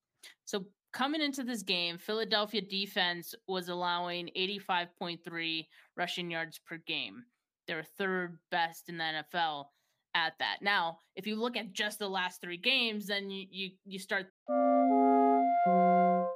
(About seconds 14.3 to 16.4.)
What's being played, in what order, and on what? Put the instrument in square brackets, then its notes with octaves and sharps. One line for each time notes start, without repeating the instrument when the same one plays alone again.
[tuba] C4 [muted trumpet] D5 [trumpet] F5
[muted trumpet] G#4
[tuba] F#3 [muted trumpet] C5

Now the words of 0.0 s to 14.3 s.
so coming into this game, Philadelphia defense was allowing 85.3 rushing yards per game. They're third best in the NFL at that. Now, if you look at just the last three games, then you you, you start